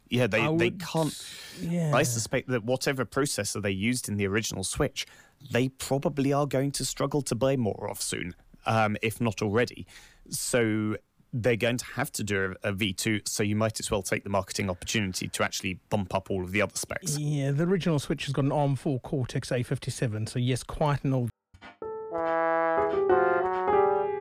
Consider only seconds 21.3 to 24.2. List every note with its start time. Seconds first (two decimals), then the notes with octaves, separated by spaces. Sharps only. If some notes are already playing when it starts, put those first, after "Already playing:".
21.82 A4
22.14 E3
22.77 G#4
22.93 G4
23.09 F3 F#4
23.42 F#3
23.68 G#4
23.73 G3 G4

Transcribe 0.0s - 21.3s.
Yeah, they I they can't. yeah I suspect that whatever processor they used in the original Switch, they probably are going to struggle to buy more of soon, um, if not already. So they're going to have to do a, a V2, so you might as well take the marketing opportunity to actually bump up all of the other specs. yeah the original switch has got an arm4 cortex a57 so yes quite an old